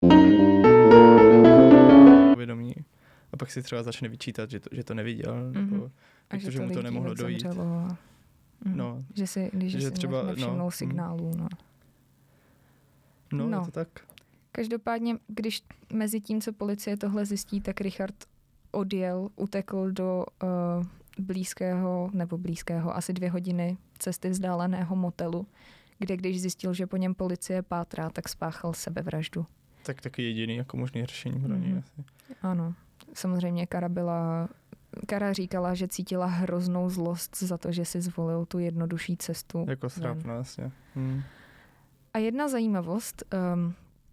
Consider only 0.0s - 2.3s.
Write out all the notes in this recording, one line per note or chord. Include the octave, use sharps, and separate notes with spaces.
F2
F#2 D#4
G#2
G2
B2 A4
A2
A#2 A#4
A2 A4
A#2
B2 E4
C3
C3 D4
C#3 C#4
B3